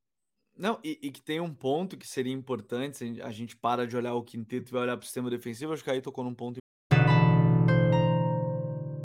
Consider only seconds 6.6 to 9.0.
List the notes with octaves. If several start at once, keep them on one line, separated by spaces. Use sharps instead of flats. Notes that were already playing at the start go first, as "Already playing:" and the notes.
A1 B2 D3 B4 A6 E7
A5 B5
C5
A#5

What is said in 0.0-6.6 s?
Não, e, e, que tem um ponto que seria importante, a gente para de olhar o quinteto e vai olhar para o sistema defensivo, acho que aí tocou num ponto